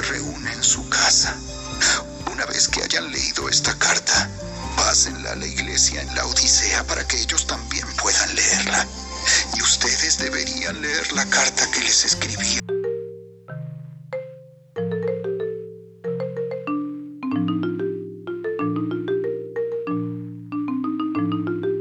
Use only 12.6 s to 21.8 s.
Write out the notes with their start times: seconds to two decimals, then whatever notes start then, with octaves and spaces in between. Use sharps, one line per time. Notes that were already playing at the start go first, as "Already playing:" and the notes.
Already playing: A2 F3
12.69 G4
12.84 A#4
13.48 C3 D#3
14.13 C5
14.76 A2 F3 A#4
14.92 A4
15.03 A#4
15.08 C5
15.24 G4
15.40 A4
16.04 C3 F3 A#4
16.20 C5
16.37 A#4
16.51 C5
16.67 D4
17.23 C4
17.31 A2 F3 D4
17.48 D#4
17.63 F4
17.80 G4
18.27 F4
18.44 A4
18.59 A#2 F3 D4
18.76 D#4
18.91 F4
19.08 G4
19.24 A#4
19.56 A#4
19.72 A#4
19.87 A#2 F3 D4
20.52 D4
20.68 C4
20.84 D#4
21.00 D#4
21.15 A2 F3 D4
21.32 D#4
21.47 F4
21.63 G4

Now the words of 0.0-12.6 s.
reúne en su casa. Una vez que hayan leído esta carta, pásenla a la iglesia en la Odisea para que ellos también puedan leerla. Ustedes deberían leer la carta que les escribí